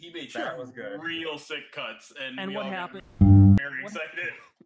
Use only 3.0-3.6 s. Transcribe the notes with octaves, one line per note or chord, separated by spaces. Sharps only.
G2